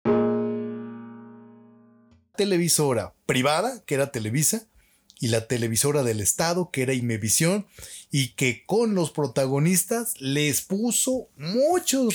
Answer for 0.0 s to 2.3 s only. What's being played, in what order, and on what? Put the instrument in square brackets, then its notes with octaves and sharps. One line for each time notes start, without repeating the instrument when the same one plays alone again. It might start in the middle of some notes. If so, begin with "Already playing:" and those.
[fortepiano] A#2 G#3